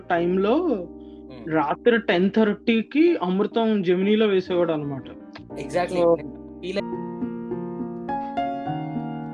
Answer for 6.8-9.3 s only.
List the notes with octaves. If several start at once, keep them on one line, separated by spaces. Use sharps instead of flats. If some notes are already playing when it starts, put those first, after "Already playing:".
Already playing: F3 A#3 A#5
F3
A#3
F3
A#3
C#4 G#5
C#4 F5
D#3 F#5
A#3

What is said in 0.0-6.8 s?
టైంలో రాత్రి ten థర్టీకి అమృతం జమినీలో వేసేవాడు అనమాట ఎగ్జాక్ట్లీ ఫీల్